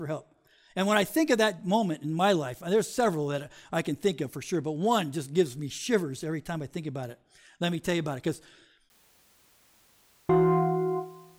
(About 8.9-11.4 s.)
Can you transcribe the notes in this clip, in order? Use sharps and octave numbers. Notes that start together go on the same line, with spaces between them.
E3 F#4 F5 F#5 C6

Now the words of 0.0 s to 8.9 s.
for help. And when I think of that moment in my life, there's several that I can think of for sure, but one just gives me shivers every time I think about it. Let me tell you about it, because